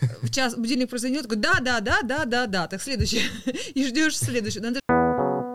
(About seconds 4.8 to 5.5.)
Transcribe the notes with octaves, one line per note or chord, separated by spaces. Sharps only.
E2 B3
C#3 F#3